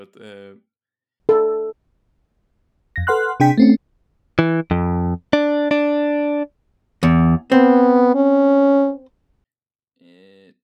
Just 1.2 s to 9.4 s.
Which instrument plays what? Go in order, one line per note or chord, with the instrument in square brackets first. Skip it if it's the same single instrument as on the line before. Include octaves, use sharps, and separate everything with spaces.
[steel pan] A4
[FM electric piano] F2 A#6
A4 B4 F#5 C6 F6 F#6
C3 D4 G#4 G5 B6
A3 C4 C#4
[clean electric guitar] E3
F2
D4
D4
[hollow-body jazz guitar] E2
[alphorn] B3 [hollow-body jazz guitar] C4
[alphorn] C#4